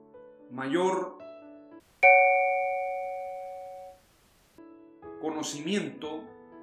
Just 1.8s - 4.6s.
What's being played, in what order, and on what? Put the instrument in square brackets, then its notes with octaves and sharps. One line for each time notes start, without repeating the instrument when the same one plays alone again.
[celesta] C#5 F#5 C#7 D7